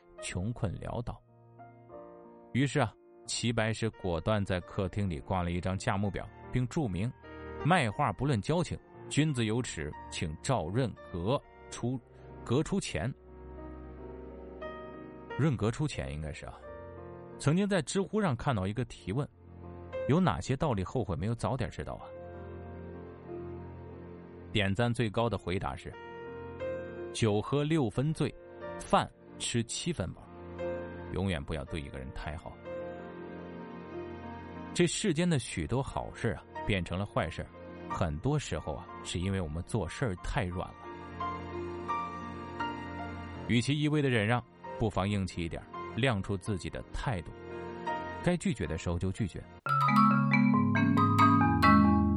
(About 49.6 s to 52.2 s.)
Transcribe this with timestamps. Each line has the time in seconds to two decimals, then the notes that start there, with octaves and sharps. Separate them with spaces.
49.66 C#3 E6
49.81 B5 D#6
49.88 G#3 B3
49.96 C#6 E6
50.11 C#3
50.31 G#3 B3
50.54 G#2
50.75 E3 A#3 C#4
50.97 G#2 B5 D#6
51.19 E3 A#3 C#4 B5 D#6
51.41 E2
51.63 D#3 G#3 C#4 C#6 E6
51.85 E2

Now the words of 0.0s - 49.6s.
穷困潦倒。于是啊，齐白石果断在客厅里挂了一张价目表，并注明：卖画不论交情，君子有耻，请照润格出格出钱。润格出钱应该是啊。曾经在知乎上看到一个提问。有哪些道理后悔没有早点知道啊？点赞最高的回答是：酒喝六分醉，饭吃七分饱。永远不要对一个人太好。这世间的许多好事啊，变成了坏事，很多时候啊，是因为我们做事太软了。与其一味的忍让，不妨硬气一点，亮出自己的态度。该拒绝的时候就拒绝。